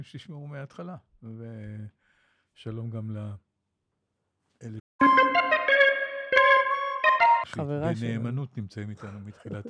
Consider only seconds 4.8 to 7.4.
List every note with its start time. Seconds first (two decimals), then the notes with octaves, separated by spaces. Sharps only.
5.00 C#4 C6
5.17 C5
5.35 F5
5.51 D#5
5.68 C#5
6.32 C5
6.36 C#5 C6
6.70 C#6
7.03 D#5 C6
7.20 F5 A#5